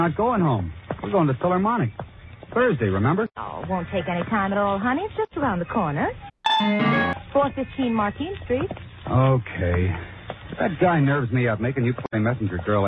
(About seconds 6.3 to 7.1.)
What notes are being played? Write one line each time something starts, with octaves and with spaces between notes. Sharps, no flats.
A5
G#3
D3 A#3
F2 C#5